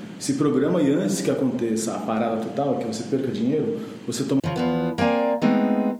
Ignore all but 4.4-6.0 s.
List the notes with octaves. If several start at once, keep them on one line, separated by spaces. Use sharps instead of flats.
C#3 F3
E2 F3 B3
A#3 C4 D5 G#5 A#5
G#3 A3 B3 C4 D#4 G#4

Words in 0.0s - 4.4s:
se programa e antes que aconteça a parada total, que você perca dinheiro, você toma